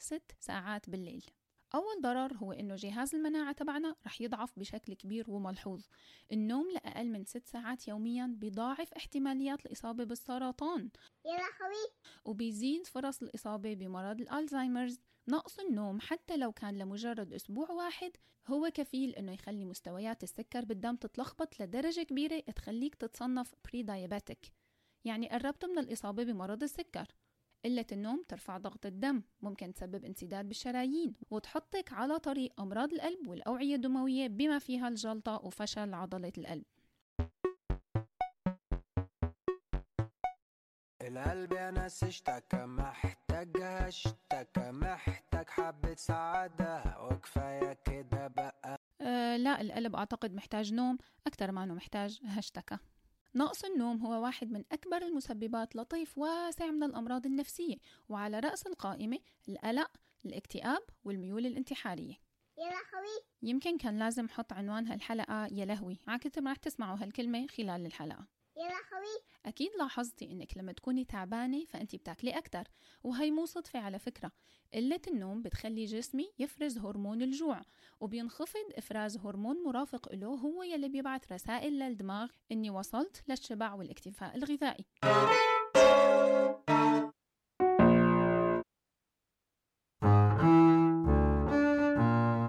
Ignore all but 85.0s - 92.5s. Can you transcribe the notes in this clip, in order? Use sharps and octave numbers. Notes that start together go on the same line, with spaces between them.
C3 G#3
A4 B4
G#3 C#4 C5
D3 A3
F#4
A#1
G#2
E3
D2
D4
A#2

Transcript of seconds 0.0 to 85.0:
ست ساعات بالليل. أول ضرر هو إنه جهاز المناعة تبعنا رح يضعف بشكل كبير وملحوظ. النوم لأقل من ست ساعات يوميا بيضاعف احتماليات الإصابة بالسرطان. يا لهوي وبيزيد فرص الإصابة بمرض الألزهايمرز. نقص النوم حتى لو كان لمجرد أسبوع واحد هو كفيل إنه يخلي مستويات السكر بالدم تتلخبط لدرجة كبيرة تخليك تتصنف بري دايابيتك يعني قربت من الإصابة بمرض السكر. قلة النوم ترفع ضغط الدم ممكن تسبب انسداد بالشرايين وتحطك على طريق أمراض القلب والأوعية الدموية بما فيها الجلطة وفشل عضلة القلب. القلب يا ناس اشتكى محتاج اشتكى محتاج حبة سعادة وكفاية كده بقى. أه لا القلب أعتقد محتاج نوم أكتر ما أنه محتاج هشتكى. نقص النوم هو واحد من أكبر المسببات لطيف واسع من الأمراض النفسية وعلى رأس القائمة القلق الاكتئاب والميول الانتحارية. يا لهوي. يمكن كان لازم أحط عنوان هالحلقة يا لهوي. عكتب رح تسمعوا هالكلمة خلال الحلقة. يا لهوي أكيد لاحظتي إنك لما تكوني تعبانة فأنت بتاكلي أكتر وهي مو صدفة على فكرة. قلة النوم بتخلي جسمي يفرز هرمون الجوع وبينخفض إفراز هرمون مرافق له هو يلي بيبعث رسائل للدماغ إني وصلت للشبع والاكتفاء الغذائي.